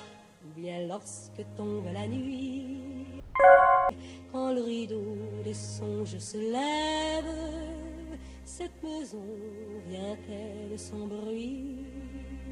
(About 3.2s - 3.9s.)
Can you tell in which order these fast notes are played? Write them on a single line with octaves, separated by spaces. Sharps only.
C6 C#5 F#5 F5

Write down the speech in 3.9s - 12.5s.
Quand le rideau des songes se lève Cette maison vient-elle sans bruit